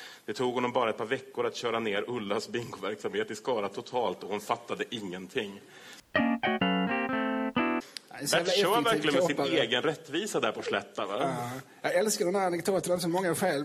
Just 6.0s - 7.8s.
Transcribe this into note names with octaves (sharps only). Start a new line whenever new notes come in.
A#3 C#4 D4 D5 D#5
A3 F#4 C#5 D#5 F#5 G5
F#3 C#4 A4 B4 F5
A#3 C4 G4
A3 C4
B3 D4 E4 F#4